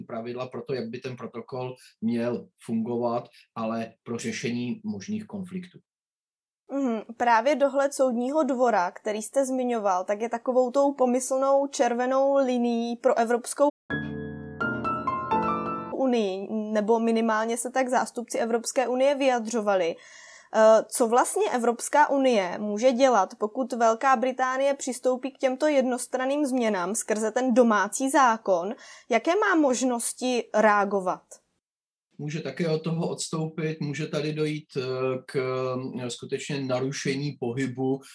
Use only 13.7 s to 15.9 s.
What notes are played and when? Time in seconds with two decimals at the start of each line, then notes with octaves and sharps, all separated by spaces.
13.90 F2 D3 A3 G#6
14.61 E2 B2 A3 D4 F4 F6
14.84 E6
15.07 C6
15.31 F3 A3 E4 B4 A5
15.43 E6
15.48 D6
15.66 E6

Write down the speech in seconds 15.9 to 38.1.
unii, nebo minimálně se tak zástupci Evropské unie vyjadřovali. Eh, co vlastně Evropská unie může dělat, pokud Velká Británie přistoupí k těmto jednostranným změnám skrze ten domácí zákon? Jaké má možnosti reagovat? Může také od toho odstoupit, může tady dojít eh, k eh, skutečně narušení pohybu